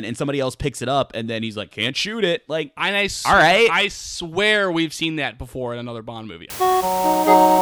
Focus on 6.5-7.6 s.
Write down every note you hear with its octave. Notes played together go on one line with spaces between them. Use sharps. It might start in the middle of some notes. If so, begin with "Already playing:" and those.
F#4
F#3
D#4
F#3 G#4